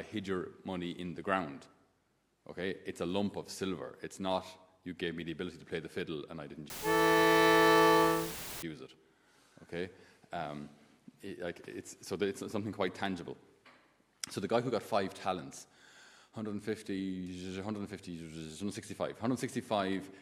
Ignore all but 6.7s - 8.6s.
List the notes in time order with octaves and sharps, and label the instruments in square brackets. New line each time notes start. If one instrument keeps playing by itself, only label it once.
[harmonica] E3 A4